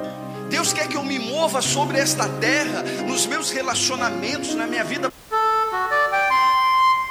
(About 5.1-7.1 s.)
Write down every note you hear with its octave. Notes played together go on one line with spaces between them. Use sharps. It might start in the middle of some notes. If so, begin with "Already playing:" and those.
A4
F#4
D5
G5
C6